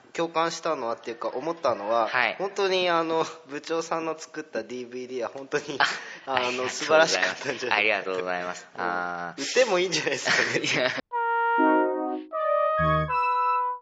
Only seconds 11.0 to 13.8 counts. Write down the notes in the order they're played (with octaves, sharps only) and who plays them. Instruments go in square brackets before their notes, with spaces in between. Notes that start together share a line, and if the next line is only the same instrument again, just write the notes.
[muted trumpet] A#4
[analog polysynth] C4 D#4 F#4
[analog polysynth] D5 [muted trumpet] D#5
[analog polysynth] D#2 C#6 G#6
[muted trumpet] B4 [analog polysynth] E6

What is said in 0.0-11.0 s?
共感したのはっていうか思ったのは、はい、本当にあの部長さんの作った DVD は本当に あの素晴らしかったんじゃないありがとうございます。あ売ってもいいんじゃないですかね。